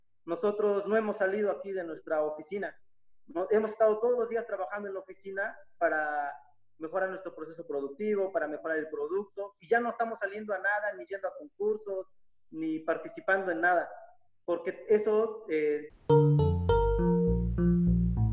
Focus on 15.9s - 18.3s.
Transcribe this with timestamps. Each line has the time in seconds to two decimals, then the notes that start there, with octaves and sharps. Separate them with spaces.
16.10 D3 A#4
16.39 F2 A4
16.69 G1 A#4
16.99 F3
17.28 A#1
17.58 F3
17.87 A#1
18.17 A2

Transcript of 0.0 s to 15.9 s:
nosotros no hemos salido aquí de nuestra oficina. hemos estado todos los días trabajando en la oficina para mejorar nuestro proceso productivo, para mejorar el producto, y ya no estamos saliendo a nada, ni yendo a concursos, ni participando en nada, porque eso eh,